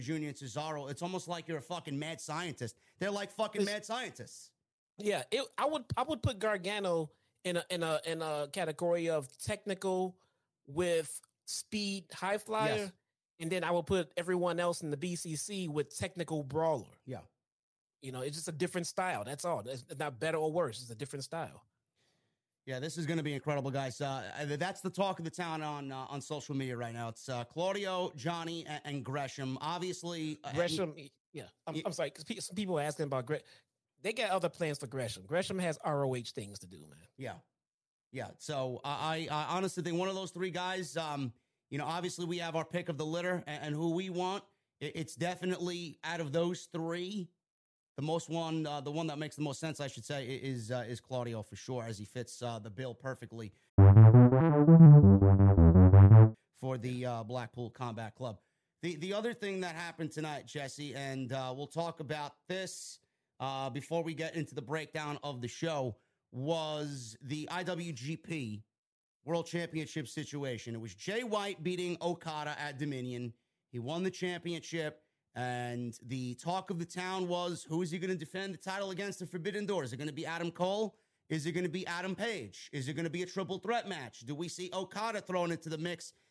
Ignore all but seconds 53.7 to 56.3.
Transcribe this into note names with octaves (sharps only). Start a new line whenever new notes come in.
G2
A2
B2
C3
E3
D3
E3
E3
D3
G2
G2
G2
E2
F#2
G2
A2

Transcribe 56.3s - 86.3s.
for the uh, Blackpool Combat Club. The the other thing that happened tonight, Jesse, and uh, we'll talk about this uh, before we get into the breakdown of the show was the IWGP World Championship situation. It was Jay White beating Okada at Dominion. He won the championship, and the talk of the town was who is he going to defend the title against the Forbidden Door? Is it going to be Adam Cole? Is it going to be Adam Page? Is it going to be a triple threat match? Do we see Okada thrown into the mix